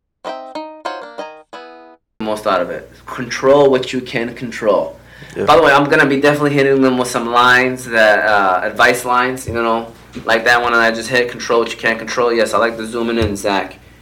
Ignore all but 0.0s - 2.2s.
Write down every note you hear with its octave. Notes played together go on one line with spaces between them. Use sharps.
C4 D#4 D#5 E5 G5
D#4
D#4 F4 F#4 C5 C#5
A#3 D4
D#3 D#5 G#5 A#5
B3 E4 G#4